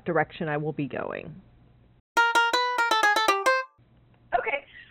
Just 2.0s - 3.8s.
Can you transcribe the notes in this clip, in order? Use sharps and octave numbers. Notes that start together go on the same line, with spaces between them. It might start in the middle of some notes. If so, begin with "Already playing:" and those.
A#4
A#4
B4
A#4
A4
G#4
A4
G4
C5